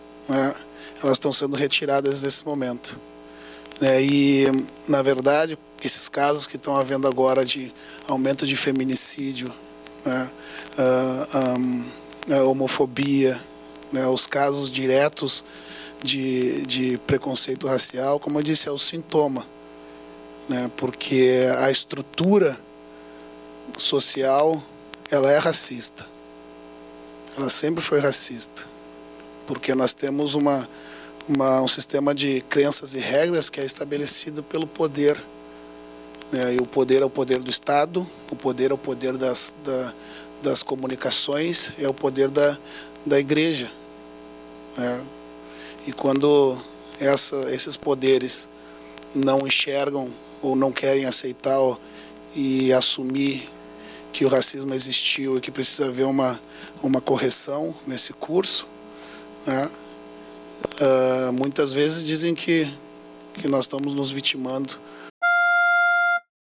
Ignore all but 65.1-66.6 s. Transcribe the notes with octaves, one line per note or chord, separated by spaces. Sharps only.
F5